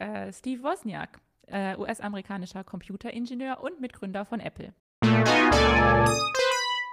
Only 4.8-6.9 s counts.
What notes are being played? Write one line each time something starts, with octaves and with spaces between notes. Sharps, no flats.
A#2 A3
B3 D#4 F4 F#4 D#5 G#5
C#2 A#2 A4 D5 G#5
D#6
B4 C5
B5